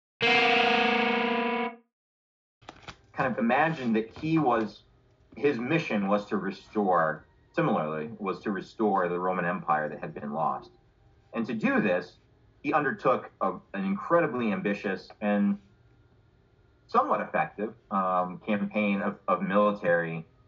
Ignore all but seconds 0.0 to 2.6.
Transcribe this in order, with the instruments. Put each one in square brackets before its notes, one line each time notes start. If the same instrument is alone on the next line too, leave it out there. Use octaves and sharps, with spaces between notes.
[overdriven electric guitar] A#3 B3